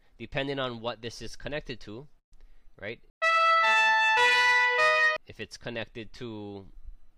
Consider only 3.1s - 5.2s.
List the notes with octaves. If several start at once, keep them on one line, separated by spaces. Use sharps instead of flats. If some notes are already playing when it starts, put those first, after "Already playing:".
E5
A5
B4
D#5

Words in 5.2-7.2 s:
If it's connected to